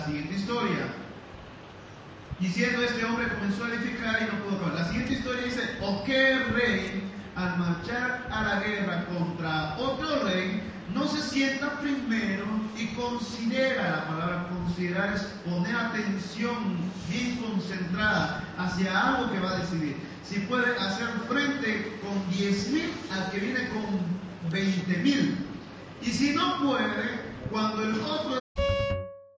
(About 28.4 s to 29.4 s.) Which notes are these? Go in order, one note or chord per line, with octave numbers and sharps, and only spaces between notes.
E2 C#5
F#2
G#2
F#2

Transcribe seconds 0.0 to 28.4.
siguiente historia. Diciendo este hombre comenzó a edificar y no pudo acabar. La siguiente historia dice, o qué rey al marchar a la guerra contra otro rey, no se sienta primero y considera, la palabra considerar es poner atención bien concentrada hacia algo que va a decidir. Si puede hacer frente con 10 mil al que viene con 20 mil. Y si no puede, cuando el otro